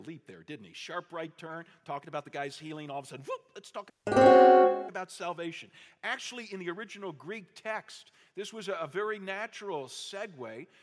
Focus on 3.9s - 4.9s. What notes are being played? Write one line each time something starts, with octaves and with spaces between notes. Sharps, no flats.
G#3 C4 C#4 F#4 G4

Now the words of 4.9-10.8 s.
about salvation. Actually, in the original Greek text, this was a very natural segue